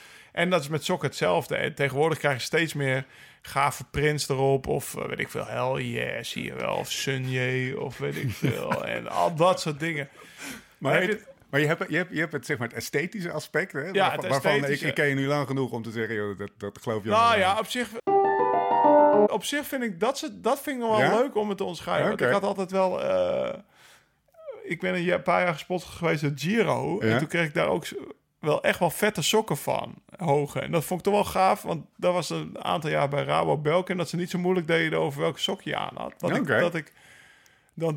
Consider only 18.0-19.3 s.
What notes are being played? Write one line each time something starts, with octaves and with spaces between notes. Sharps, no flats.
G4
A5
B4
F5
A#5
D4
E6
G#3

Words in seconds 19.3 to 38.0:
op zich vind ik dat, ze, dat vind ik nog wel Ja? leuk om het te onderscheiden. Want ik had altijd wel... eh, ik ben een paar jaar gespot geweest door Giro. Ja? En toen kreeg ik daar ook zo- wel echt wel vette sokken van. Hoge. En dat vond ik toch wel gaaf. Want dat was een aantal jaar bij Rabo Belkin... dat ze niet zo moeilijk deden over welke sok je aan had. Dat, Oké. ik, dat ik dan